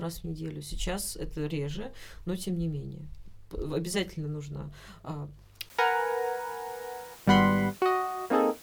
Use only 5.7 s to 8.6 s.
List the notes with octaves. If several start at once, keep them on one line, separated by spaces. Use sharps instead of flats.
A#4 B4 F#5 G#5 A#5
G#1 G3 B3 F#5 B5 C6
F#4 D#5
A#3 C4 D#4 G#4 A4